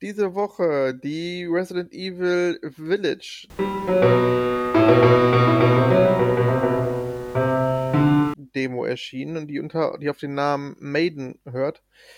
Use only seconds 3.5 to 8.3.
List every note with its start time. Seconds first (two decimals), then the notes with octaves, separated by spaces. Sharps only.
3.59 G3
3.87 F#3
4.02 B2
4.74 A2
4.88 B2
5.03 B2
5.33 B2
5.47 A2
5.61 B2
5.76 C3
5.90 F#3
6.04 G3
6.19 B2
6.37 B2
6.48 C3
6.63 B2
6.77 B2
7.35 C3
7.93 D3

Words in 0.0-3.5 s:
diese Woche die Resident Evil Village